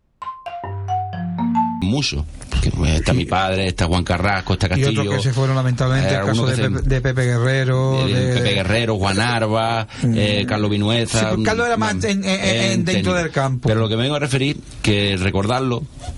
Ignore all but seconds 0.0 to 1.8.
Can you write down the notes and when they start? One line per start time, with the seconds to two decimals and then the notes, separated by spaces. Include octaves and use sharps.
0.22 C6
0.46 F5
0.64 G2
0.88 F#5
1.13 F3
1.39 A#3
1.55 A5